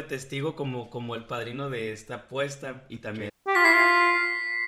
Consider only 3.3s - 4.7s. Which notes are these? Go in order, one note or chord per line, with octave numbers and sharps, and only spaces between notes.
G4
F4 B6
E4 C7
F4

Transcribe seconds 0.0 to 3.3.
de testigo como, como el padrino de esta apuesta y también